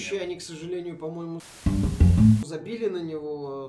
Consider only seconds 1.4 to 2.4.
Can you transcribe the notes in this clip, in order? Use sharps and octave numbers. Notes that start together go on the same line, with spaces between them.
G2
E2
F2
A2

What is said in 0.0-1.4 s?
будущее они, к сожалению, по-моему,